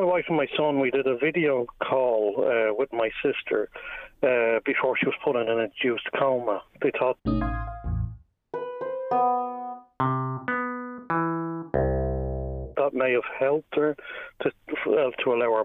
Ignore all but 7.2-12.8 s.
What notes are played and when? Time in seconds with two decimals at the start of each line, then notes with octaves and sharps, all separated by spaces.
7.25 G#1 B2 A3 C#4 D#4 D#6
7.41 A1 F5 C6 D#6 G#6
7.67 F5
7.84 A1 E2 A2
8.54 B4
8.81 C5
9.11 B3
10.00 C3
10.48 B3
11.10 E3
11.74 C2